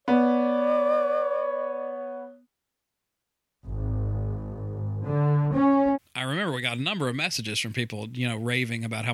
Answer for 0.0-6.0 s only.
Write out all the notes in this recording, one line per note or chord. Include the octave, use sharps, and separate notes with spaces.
B3 C#5 D5
G#1
D3
C#4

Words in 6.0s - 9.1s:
I remember we got a number of messages from people you know raving about how